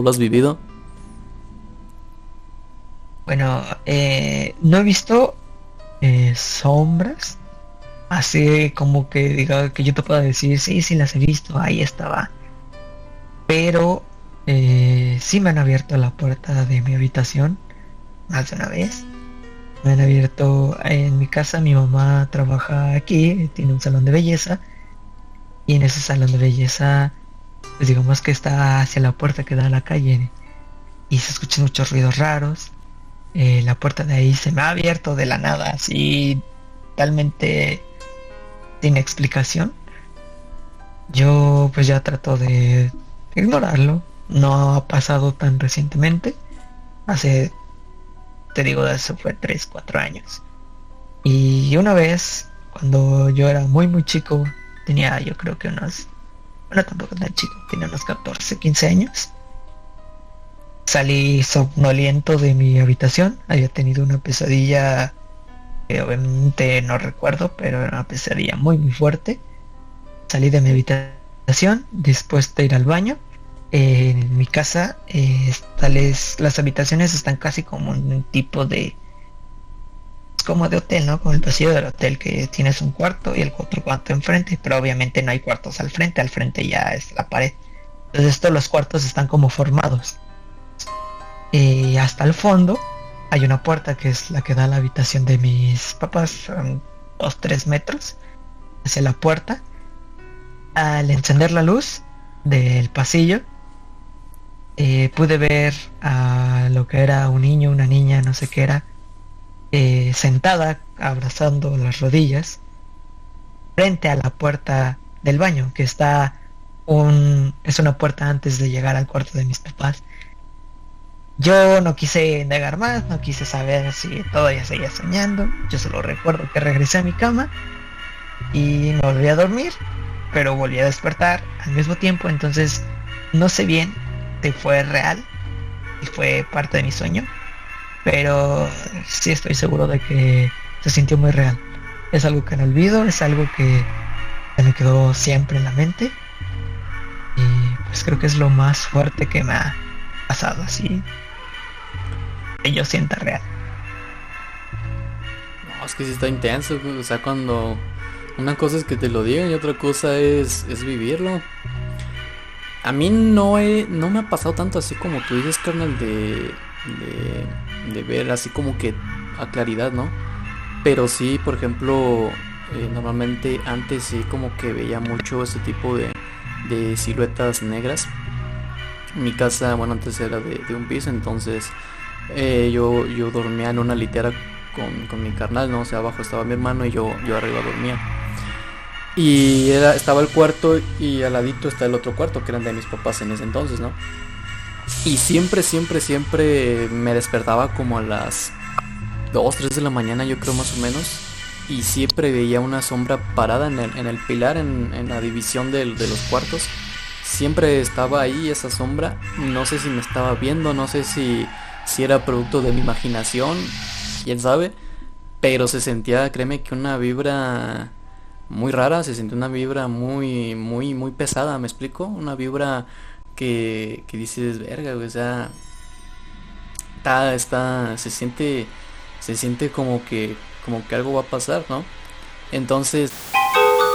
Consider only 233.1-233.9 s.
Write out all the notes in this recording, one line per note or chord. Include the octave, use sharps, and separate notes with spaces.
G5 G#5 C6 B6 G7
G#4 B4 A5 D#6 G6 C#7
D6 D#6 F#6